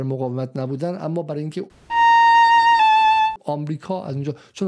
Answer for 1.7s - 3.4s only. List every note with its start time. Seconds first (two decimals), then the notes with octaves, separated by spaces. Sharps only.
1.94 A#5
2.79 A5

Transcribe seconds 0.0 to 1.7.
مقاومت نبودن اما برای اینکه